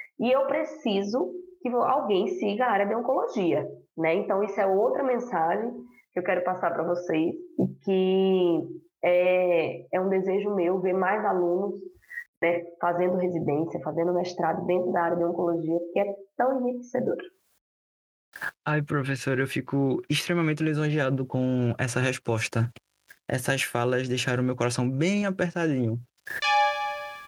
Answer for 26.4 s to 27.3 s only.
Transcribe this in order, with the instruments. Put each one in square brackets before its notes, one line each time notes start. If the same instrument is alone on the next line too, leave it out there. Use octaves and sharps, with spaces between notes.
[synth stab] D5 G#5